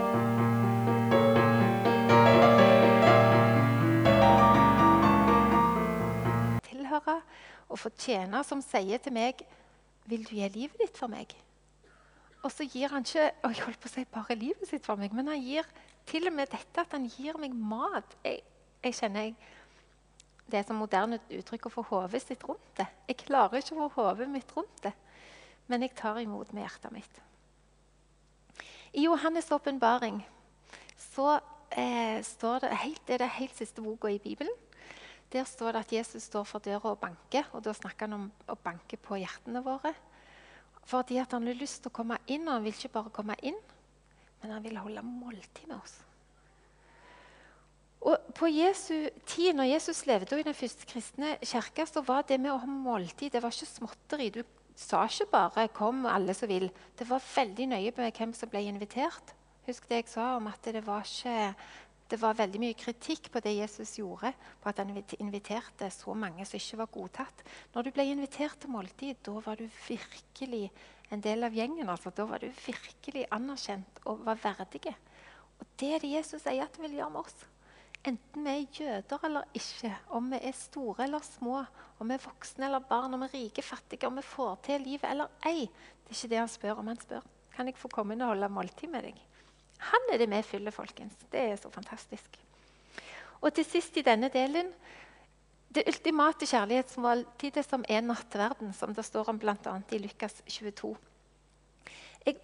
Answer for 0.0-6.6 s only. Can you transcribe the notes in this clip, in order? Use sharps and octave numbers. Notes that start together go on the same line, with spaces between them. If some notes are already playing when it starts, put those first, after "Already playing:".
Already playing: G3 A#3 D5 E5 F5
A#2
A#2
G3
A#3
A#2 A4 C#5
A#2
G3
A#3
A#2 A#4 D5
C#5 E5
A#2
D5 F5
G3 C#5 E5
A#3
E5
A#2 D5 F5
A#2
C#3
E3
C#2 C#5 E5
G5 A#5
A#3
A#5 D6
C#3 A#5 D6
E3 A#5 D6
C#2 A5 C#6
A#3 A#5 D6
F3 A#5 D6
A3
A#2
A#2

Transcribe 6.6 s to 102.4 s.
tilhøre og får tjene, som sier til meg 'Vil du gi livet ditt for meg?' Og så gir han ikke og jeg holdt på å si bare livet sitt for meg, men han gir til og med dette at han gir meg mat. Jeg, jeg kjenner jeg det er som moderne uttrykk å få hodet sitt rundt det. Jeg klarer ikke å få hodet mitt rundt det, men jeg tar imot med hjertet mitt. I Johannes' åpenbaring så eh, står det, helt, det er det helt siste boka i Bibelen. Der står det at Jesus står for døra og banker, og da snakker han om å banke på hjertene våre. Fordi han har lyst til å komme inn, og han vil ikke bare komme inn, men han vil holde måltid med oss. Og På Jesu tid, når Jesus levde i den første kristne kirka, så var det med å ha måltid det var ikke småtteri. Du sa ikke bare 'kom, alle som vil'. Det var veldig nøye med hvem som ble invitert. Husk det jeg sa om at det var, ikke, det var veldig mye kritikk på det Jesus gjorde, på at han inviterte så mange som ikke var godtatt. Når du ble invitert til måltid, da var du virkelig en del av gjengen. Altså. Da var du virkelig anerkjent og var verdig. Og det er det Jesus sier at han vil gjøre med oss. Enten vi er jøder eller ikke, om vi er store eller små, om vi er voksne eller barn, om vi er rike, fattige, om vi får til livet eller ei. Det er ikke det han spør om. Han spør kan jeg få komme inn og holde måltid med deg. Han er det vi fyller, folkens. Det er så fantastisk. Og til sist i denne delen det ultimate kjærlighetsmåltidet som er nattverden, som det står om bl.a. i Lukas 22. Jeg